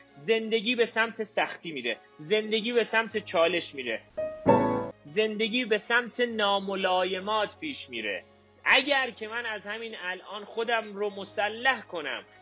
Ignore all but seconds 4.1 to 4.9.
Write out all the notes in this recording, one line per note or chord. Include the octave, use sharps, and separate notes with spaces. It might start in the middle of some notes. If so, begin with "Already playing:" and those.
D#5
A1 C#3 G3 B3 C#5 A5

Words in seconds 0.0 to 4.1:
زندگی به سمت سختی میره. زندگی به سمت چالش میره.